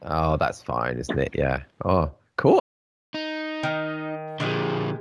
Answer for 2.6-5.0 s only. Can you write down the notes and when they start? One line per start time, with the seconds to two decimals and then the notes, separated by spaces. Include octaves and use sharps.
3.14 D#4
3.63 D#3
4.40 A#2 D3 F3 G#3 G4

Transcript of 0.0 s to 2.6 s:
Oh, that's fine, isn't it? Yeah. Oh, cool.